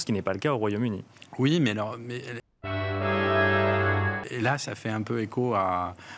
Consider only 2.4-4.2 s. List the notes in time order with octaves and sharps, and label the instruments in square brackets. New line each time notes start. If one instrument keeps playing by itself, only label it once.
[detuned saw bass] G2 [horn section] G3 F#4 E5
[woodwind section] A2 G4 G#4 [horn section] D#4 E5 F5
[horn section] F#4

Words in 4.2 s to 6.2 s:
là, ça fait un peu écho à,